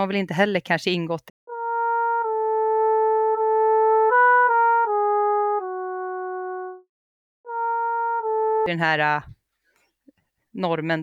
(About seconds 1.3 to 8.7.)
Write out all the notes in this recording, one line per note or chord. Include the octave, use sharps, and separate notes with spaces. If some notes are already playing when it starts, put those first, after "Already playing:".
A#4
A4
A4
B4
A#4
G#4
F#4
A#4
A4